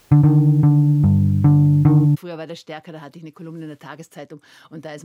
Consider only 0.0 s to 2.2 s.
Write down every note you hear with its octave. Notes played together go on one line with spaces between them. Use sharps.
D3
D3 D#3
D3
G2
D3
D3 D#3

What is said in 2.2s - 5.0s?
Früher war der stärker, da hatte ich eine Kolumne in der Tageszeitung und da ist